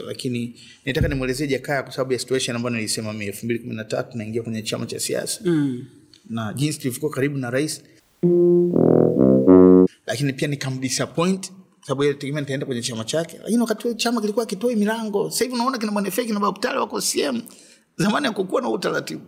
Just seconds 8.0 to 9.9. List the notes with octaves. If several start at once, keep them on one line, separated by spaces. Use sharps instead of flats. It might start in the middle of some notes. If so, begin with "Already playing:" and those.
F3
E1
C2
F#2